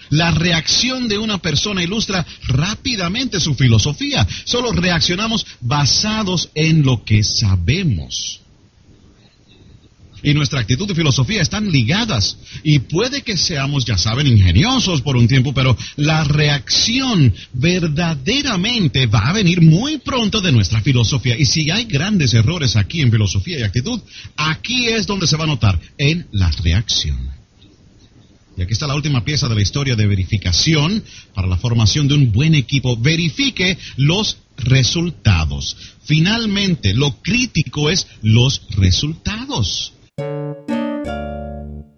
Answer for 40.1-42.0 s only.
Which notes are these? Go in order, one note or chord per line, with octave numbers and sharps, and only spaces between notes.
D3 C#5
A#3 D4 C#5 D#5
D2 C#5 D5 F5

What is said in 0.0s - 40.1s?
La reacción de una persona ilustra rápidamente su filosofía. Solo reaccionamos basados en lo que sabemos. Y nuestra actitud y filosofía están ligadas. Y puede que seamos, ya saben, ingeniosos por un tiempo, pero la reacción verdaderamente va a venir muy pronto de nuestra filosofía. Y si hay grandes errores aquí en filosofía y actitud, aquí es donde se va a notar, en la reacción. Y aquí está la última pieza de la historia de verificación para la formación de un buen equipo. Verifique los resultados. Finalmente, lo crítico es los resultados.